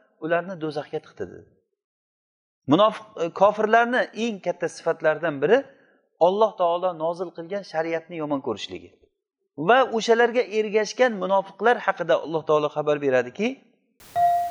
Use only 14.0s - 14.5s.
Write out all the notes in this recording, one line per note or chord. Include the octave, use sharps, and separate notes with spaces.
F5